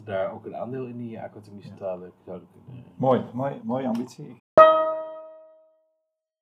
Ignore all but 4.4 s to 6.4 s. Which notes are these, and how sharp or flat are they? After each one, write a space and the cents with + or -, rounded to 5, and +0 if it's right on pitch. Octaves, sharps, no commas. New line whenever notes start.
D#5 +30